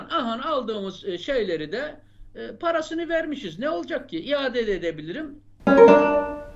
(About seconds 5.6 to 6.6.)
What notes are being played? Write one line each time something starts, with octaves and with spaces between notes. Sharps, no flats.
C#4
A#4
D4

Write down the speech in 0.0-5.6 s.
Aha aldığımız e, şeyleri de e, parasını vermişiz. Ne olacak ki? İade edebilirim.